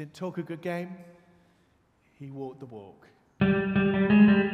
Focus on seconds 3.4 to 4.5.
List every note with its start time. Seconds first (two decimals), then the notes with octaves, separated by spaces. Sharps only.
3.41 G3
3.76 G3
3.94 G3
4.10 G#3
4.28 G3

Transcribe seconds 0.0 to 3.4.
didn't talk a good game, he walked the walk.